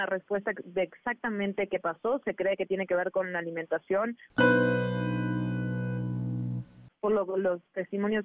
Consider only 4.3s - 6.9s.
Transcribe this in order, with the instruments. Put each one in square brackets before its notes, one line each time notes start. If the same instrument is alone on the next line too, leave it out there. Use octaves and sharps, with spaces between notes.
[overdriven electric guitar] B1 [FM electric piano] B3 D4 D#4 [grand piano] B4 C5 F#6